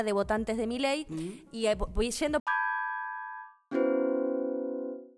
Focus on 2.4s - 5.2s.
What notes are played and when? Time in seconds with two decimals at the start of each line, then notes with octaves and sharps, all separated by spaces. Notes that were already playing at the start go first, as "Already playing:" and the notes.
2.47 A5 B5 D6 G6 G#6
3.71 B3 C#4 E4 F#4 B4 C5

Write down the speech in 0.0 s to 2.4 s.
de votantes de mi ley y eh, yendo